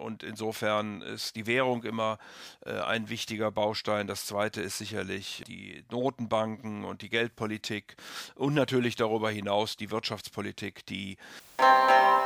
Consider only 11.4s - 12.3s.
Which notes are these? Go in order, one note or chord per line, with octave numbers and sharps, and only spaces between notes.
C3 G3 C4
C3 G3 C4